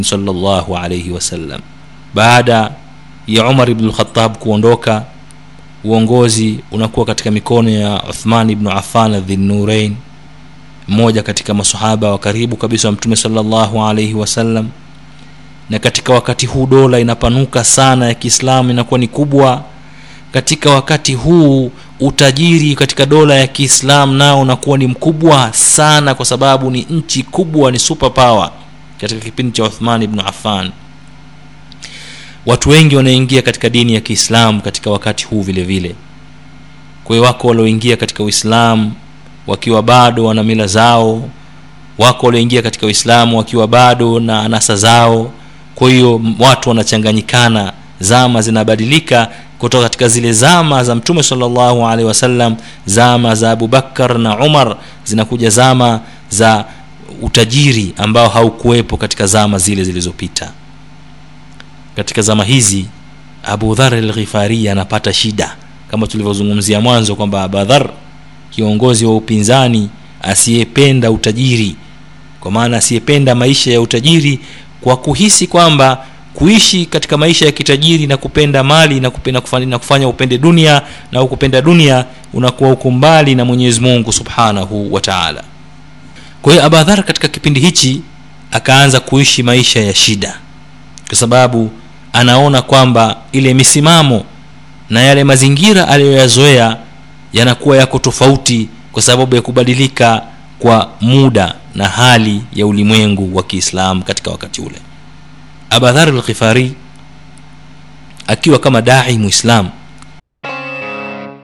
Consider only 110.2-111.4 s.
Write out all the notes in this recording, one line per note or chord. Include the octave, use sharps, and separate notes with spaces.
C#3 C4 C#4 E7
G#2 C#3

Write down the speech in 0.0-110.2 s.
salllahu alaihi wasallam baada ya umar ibnu lkhatab kuondoka uongozi unakuwa katika mikono ya uthman ibnu afan dhinurain mmoja katika masahaba wa karibu kabisa wa mtume salllahu alaihi wasallam na katika wakati huu dola inapanuka sana ya kiislamu inakuwa ni kubwa katika wakati huu utajiri katika dola ya kiislamu nao unakuwa ni mkubwa sana kwa sababu ni nchi kubwa ni super power katika kipindi cha uthman ibnu affan. Watu wengi wanaingia katika dini ya kiislamu katika wakati huu vile vile. Kwa wako walioingia katika uislamu wakiwa bado wana mila zao wako walioingia katika uislamu wakiwa bado na anasa zao. Kwa hiyo watu wanachanganyikana zama zinabadilika kutoka katika zile zama za mtume salllahu alehi wasallam zama za abubakar na umar zinakuja zama za utajiri ambao haukuwepo katika zama zile zilizopita. Katika zama hizi abu dhar alghifari anapata shida. Kama tulivyozungumzia mwanzo kwamba abadhar kiongozi wa upinzani asiyependa utajiri kwa maana asiyependa maisha ya utajiri kwa kuhisi kwamba kuishi katika maisha ya kitajiri na kupenda mali na kupenda kufanya, na kufanya upende dunia na ukupenda dunia unakuwa uko mbali na mwenyezi mungu subhanahu wa taala. Kwa hiyo abadhar katika kipindi hichi akaanza kuishi maisha ya shida. Kwa sababu anaona kwamba ile misimamo na yale mazingira aliyoyazoea yanakuwa yako tofauti kwa sababu ya kubadilika kwa muda na hali ya ulimwengu wa kiislamu katika wakati ule abadhar lghifari akiwa kama dai muislam